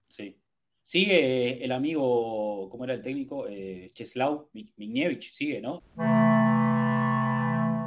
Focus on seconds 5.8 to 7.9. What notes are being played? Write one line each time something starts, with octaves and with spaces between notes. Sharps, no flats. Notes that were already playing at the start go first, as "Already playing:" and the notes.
C3 E3 A3